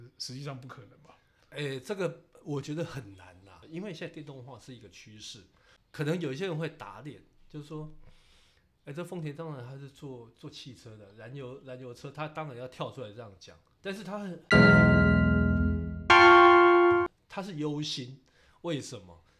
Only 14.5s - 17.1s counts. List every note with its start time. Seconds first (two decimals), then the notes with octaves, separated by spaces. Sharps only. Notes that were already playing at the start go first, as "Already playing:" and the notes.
14.51 B1 E2 G#3 F6 B6
16.10 F4 G5 A5 C6 C#6 F6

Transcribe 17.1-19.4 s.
他是忧心，为什么？